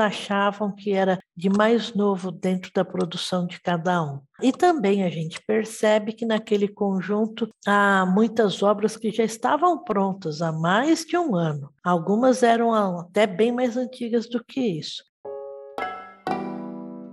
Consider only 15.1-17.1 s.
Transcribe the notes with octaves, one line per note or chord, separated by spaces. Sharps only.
G#4 C#5
G3 F#5 E6 G#6 C7
E3 G3 B3 F#4 G4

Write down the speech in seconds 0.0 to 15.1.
achavam que era de mais novo dentro da produção de cada um. E também a gente percebe que naquele conjunto há muitas obras que já estavam prontas há mais de um ano. Algumas eram até bem mais antigas do que isso.